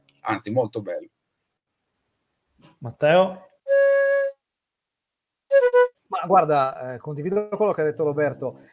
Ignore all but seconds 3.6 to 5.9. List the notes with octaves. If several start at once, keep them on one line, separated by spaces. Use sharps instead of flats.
C#5
C#5
B4
B4